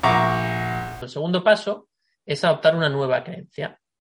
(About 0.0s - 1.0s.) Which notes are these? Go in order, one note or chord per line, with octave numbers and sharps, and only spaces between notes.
A#1 E5 F#5 A#5 C#6 D6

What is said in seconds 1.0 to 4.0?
El segundo paso es adoptar una nueva creencia.